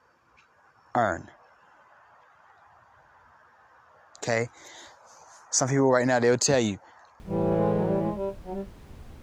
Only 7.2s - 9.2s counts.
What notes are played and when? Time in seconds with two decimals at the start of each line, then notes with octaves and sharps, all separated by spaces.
7.27 A2 E3 G3
7.56 G#3
7.75 F#3
7.86 G3
8.01 G#3
8.16 G3
8.45 F#3
8.53 G3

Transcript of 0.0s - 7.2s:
earn. Okay? Some people right now they'll tell you,